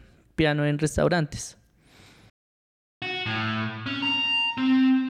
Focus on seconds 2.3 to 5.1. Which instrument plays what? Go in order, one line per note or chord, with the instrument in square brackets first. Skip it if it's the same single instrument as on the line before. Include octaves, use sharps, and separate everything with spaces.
[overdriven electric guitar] F#4
A2
C#4
A#5
C4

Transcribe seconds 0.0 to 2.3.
piano en restaurantes.